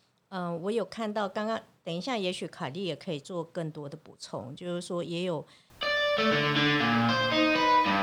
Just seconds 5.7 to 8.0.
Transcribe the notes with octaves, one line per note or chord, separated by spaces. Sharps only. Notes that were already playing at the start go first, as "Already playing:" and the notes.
D5
A3
D3
D3
A#2
C5
D#4
B4
G2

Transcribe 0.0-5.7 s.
嗯、我有看到，刚刚等一下，也许凯莉也可以做更多的补充，就是说也有